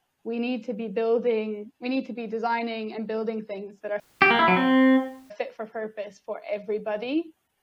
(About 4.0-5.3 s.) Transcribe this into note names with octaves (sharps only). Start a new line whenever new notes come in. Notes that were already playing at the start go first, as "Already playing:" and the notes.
G4
A#3
E4
F#3
C4